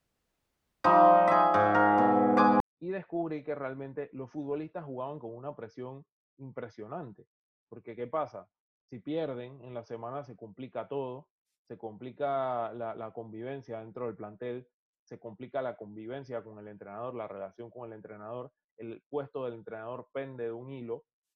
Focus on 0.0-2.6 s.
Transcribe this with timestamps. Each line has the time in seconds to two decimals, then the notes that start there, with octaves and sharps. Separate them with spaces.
0.84 F3 G3 D#4
1.28 G#4 E5
1.54 G#2
1.75 A#4
1.98 B2
2.37 G#3 G#5 D6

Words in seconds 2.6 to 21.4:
y descubrí que realmente los futbolistas jugaban con una presión impresionante. Porque, ¿qué pasa? Si pierden, en la semana se complica todo, se complica la, la, convivencia dentro del plantel, se complica la convivencia con el entrenador, la relación con el entrenador, el puesto del entrenador pende de un hilo,